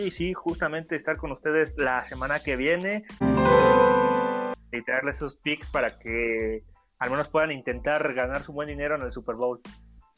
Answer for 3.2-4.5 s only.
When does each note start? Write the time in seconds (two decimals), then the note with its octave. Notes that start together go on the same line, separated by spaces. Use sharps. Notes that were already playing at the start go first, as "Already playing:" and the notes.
Already playing: D2 C3 F3 G3 C4 G4
3.37 C5
3.45 B4
3.52 A4
3.60 B3 B4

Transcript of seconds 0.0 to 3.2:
Y sí, justamente estar con ustedes la semana que viene